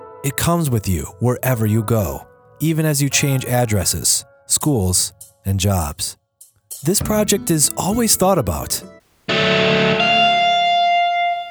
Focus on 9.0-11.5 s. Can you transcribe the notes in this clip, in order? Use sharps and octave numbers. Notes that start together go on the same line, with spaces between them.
F#3 A3
F5